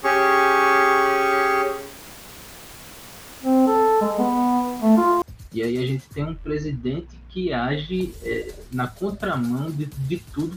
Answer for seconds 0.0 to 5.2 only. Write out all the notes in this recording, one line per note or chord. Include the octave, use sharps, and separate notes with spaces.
C#4 G4 G#4 C#6
C4
A4
G#3
B3
A3
F4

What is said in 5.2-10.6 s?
E aí a gente tem um presidente que age é, na contramão de, de tudo